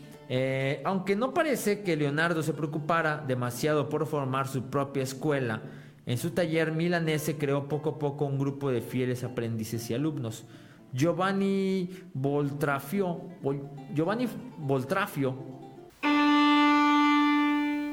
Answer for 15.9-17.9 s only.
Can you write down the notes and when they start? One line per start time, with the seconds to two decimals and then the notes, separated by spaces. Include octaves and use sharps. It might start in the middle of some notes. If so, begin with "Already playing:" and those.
16.03 D4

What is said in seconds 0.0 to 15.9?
Eh, aunque no parece que Leonardo se preocupara demasiado por formar su propia escuela, en su taller milanese creó poco a poco un grupo de fieles aprendices y alumnos. Giovanni Voltrafio, Giovanni Voltrafio